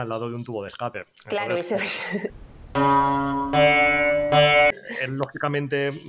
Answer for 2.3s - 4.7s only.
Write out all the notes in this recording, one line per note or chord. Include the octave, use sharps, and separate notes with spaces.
C#3
D3
D3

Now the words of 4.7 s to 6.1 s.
Eh, lógicamente,